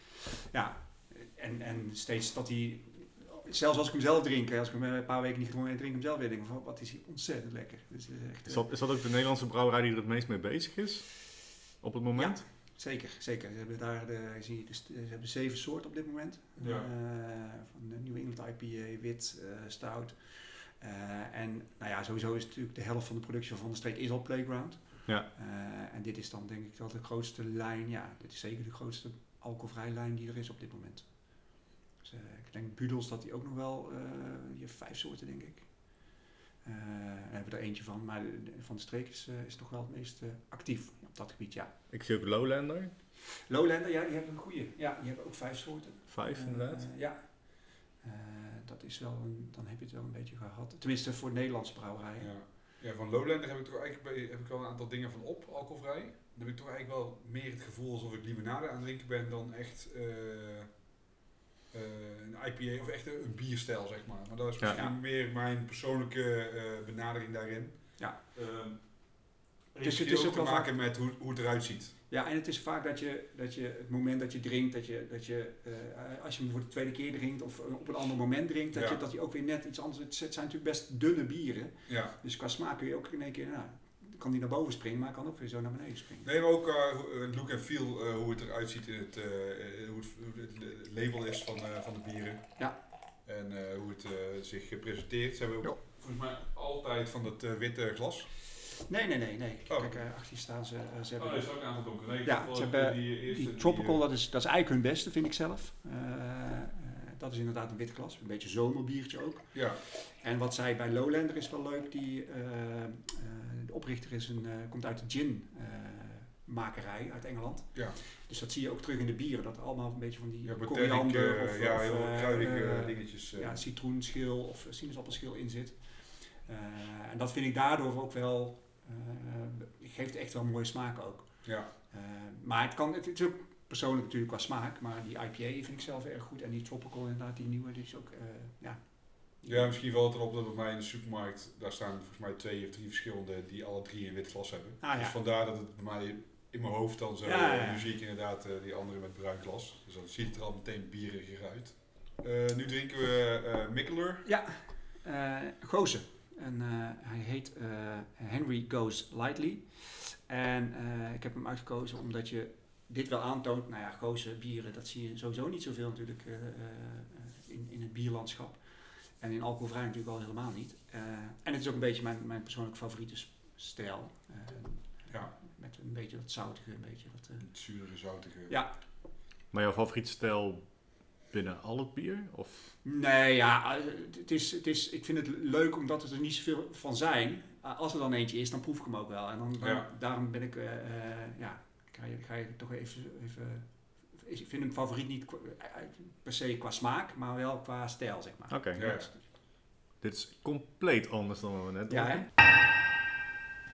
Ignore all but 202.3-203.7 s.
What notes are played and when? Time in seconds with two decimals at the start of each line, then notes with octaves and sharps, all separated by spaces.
202.38 G6 A#6 D7 E7 F7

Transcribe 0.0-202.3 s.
ja, en, en steeds dat hij. Zelfs als ik hem zelf drink, als ik hem een paar weken niet gewoon drink, hem zelf weer denk ik van wat is hij ontzettend lekker. Dus, is echt, Is dat, is dat ook de Nederlandse brouwerij die er het meest mee bezig is? Op het moment? Zeker, zeker. Ze hebben daar de, zie je, dus, ze hebben zeven soorten op dit moment. Ja. Eh, van de New England IPA, wit, eh, stout. Eh, en nou ja, sowieso is natuurlijk de helft van de productie van de streek is al Playground. Ja. En dit is dan denk ik wel de grootste lijn, ja, dit is zeker de grootste alcoholvrije lijn die er is op dit moment. Dus, ik denk Budels dat die ook nog wel, heeft vijf soorten denk ik. Eh, daar hebben we er eentje van, maar de- de- van de streek is, eh, is toch wel het meest eh, actief op dat gebied, ja. Ik zie ook Lowlander. Lowlander, ja, die hebben een goede. Ja, die hebben ook vijf soorten. Vijf inderdaad. ja. Eh, dat is wel een, dan heb je het wel een beetje gehad. Tenminste voor Nederlandse brouwerijen. Ja. ja, van Lowlander heb ik toch eigenlijk bij, heb ik wel een aantal dingen van op, alcoholvrij. Dan heb ik toch eigenlijk wel meer het gevoel alsof ik limonade aan het drinken ben dan echt een IPA of echt een, bierstijl, zeg maar. Maar dat is misschien Ja. meer mijn persoonlijke eh, benadering daarin. Ja. Ehm, Dus heeft het is ook ook te wel maken met hoe, hoe het eruit ziet. Ja, en het is vaak dat je, dat je het moment dat je drinkt, dat je, dat je eh, als je hem voor de tweede keer drinkt of op een ander moment drinkt, dat, Ja. je, dat hij ook weer net iets anders... Het zijn natuurlijk best dunne bieren, Ja. dus qua smaak kun je ook in één keer... Nou, kan die naar boven springen, maar kan ook weer zo naar beneden springen. Nee, maar ook eh, het look en feel, eh, hoe het eruit ziet in het, eh, eh, hoe, het, hoe het label is van, eh, van de bieren. Ja. En eh, hoe het eh, zich presenteert. Ze hebben ook Ja. volgens mij altijd van dat eh, witte glas. Nee, nee, nee, nee. Oh. Kijk, eh, achter staan ze, eh, ze hebben... Oh, is ook een aantal donker. Nee, ik Ja, ze hebben die, Tropical, die, dat is, dat is eigenlijk hun beste, vind ik zelf. Dat is inderdaad een wit glas, een beetje zomerbiertje ook. ja, En wat zij bij Lowlander is wel leuk, die, eh, eh, de oprichter is een, eh, komt uit de gin makerij uit Engeland. ja. Dus dat zie je ook terug in de bieren, dat allemaal een beetje van die ja koriander of, ja, of, heel kruidige dingetjes. ja, citroenschil of sinaasappelschil in zit. En dat vind ik daardoor ook wel, geeft echt wel een mooie smaak ook. ja. Maar het, kan, het is ook persoonlijk natuurlijk qua smaak, maar die IPA vind ik zelf erg goed. En die Tropical inderdaad, die nieuwe, die is ook, eh, ja. ja, misschien valt het erop dat bij mij in de supermarkt, daar staan volgens mij twee of drie verschillende die alle drie een wit glas hebben. Ah, ja. Dus vandaar dat het bij mij in mijn hoofd dan zo, Ja, ja, nu zie ik inderdaad eh, die andere met bruin glas. Dus dan ziet het er al meteen bieriger uit. Eh, nu drinken we eh Mikkeler. Ja, eh Gozen. En hij heet Henry Goes Lightly. En ik heb hem uitgekozen omdat je dit wel aantoont. Nou ja, Gozen bieren, dat zie je sowieso niet zoveel natuurlijk eh, eh, in, in het bierlandschap. En in alcoholvrij natuurlijk al helemaal niet. Eh, en het is ook een beetje mijn, mijn persoonlijke favoriete stijl. Eh, Ja. Met een beetje dat zoutige, een beetje dat... Het zure, zoutige. ja, Maar jouw favoriete stijl binnen al het bier? Of? Nee, ja, het is, het is, ik vind het leuk omdat er niet zoveel van zijn. Als er dan eentje is, dan proef ik hem ook wel. En dan, dan- Ja. daarom ben ik, eh, eh, ja, ga je, ga je toch even, even... Ik vind hem favoriet niet kwa- eh, per se qua smaak, maar wel qua stijl, zeg maar. Oké, Ja. dit is compleet anders dan wat we net Ja?